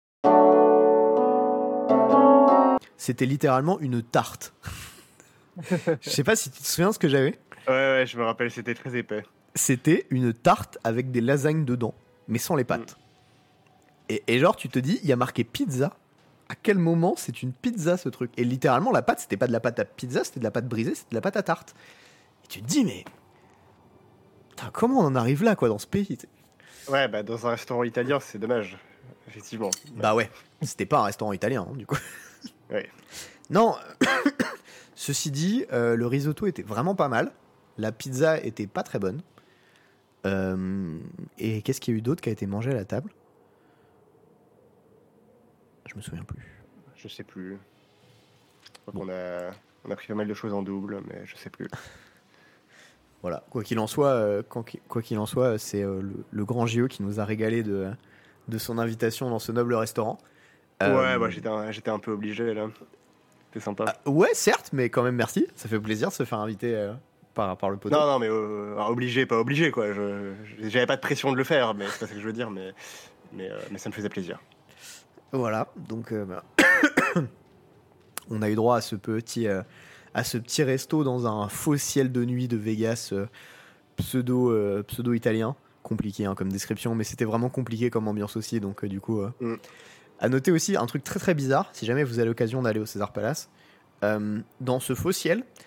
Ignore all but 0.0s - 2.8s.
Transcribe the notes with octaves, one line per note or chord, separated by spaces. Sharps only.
D3 F#3 A3 D4
B4
B3
C3 A3
C#4 D4 B4 C#5
C4 F#4 D#5 A#5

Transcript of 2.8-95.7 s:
c'était littéralement une tarte. je sais pas si tu te souviens ce que j'avais. ouais, ouais, je me rappelle, c'était très épais. C'était une tarte avec des lasagnes dedans, mais sans les pâtes. Et, et genre tu te dis il y a marqué pizza. À quel moment c'est une pizza ce truc? Et littéralement la pâte c'était pas de la pâte à pizza, c'était de la pâte brisée, c'était de la pâte à tarte. Et tu te dis mais Putain, comment on en arrive là, quoi, dans ce pays? Ouais, bah dans un restaurant italien, c'est dommage, effectivement. Bah ouais, c'était pas un restaurant italien, hein, du coup. Ouais. Non, ceci dit, euh, le risotto était vraiment pas mal. La pizza était pas très bonne. Euh, et qu'est-ce qu'il y a eu d'autre qui a été mangé à la table? Je me souviens plus. Je sais plus. Je crois qu'on a, on a pris pas mal de choses en double, mais je sais plus. Voilà, quoi qu'il en soit, euh, quand- quoi qu'il en soit, c'est euh, le, le grand JE qui nous a régalé de, de son invitation dans ce noble restaurant. Ouais, bah j'étais un, j'étais un peu obligé là. C'était sympa. ah, ouais, certes, mais quand même merci. Ça fait plaisir de se faire inviter euh, par, par le poteau. non, non, mais euh, obligé, pas obligé quoi. J'avais pas de pression de le faire, mais c'est pas ça que je veux dire, mais, mais, euh, mais ça me faisait plaisir. Voilà, donc bah, on a eu droit à ce petit, à ce petit resto dans un faux ciel de nuit de Vegas pseudo, pseudo italien. Compliqué hein, comme description, mais c'était vraiment compliqué comme ambiance aussi, donc du coup. Mm. À noter aussi un truc très très bizarre, si jamais vous avez l'occasion d'aller au César Palace, euh, dans ce faux ciel,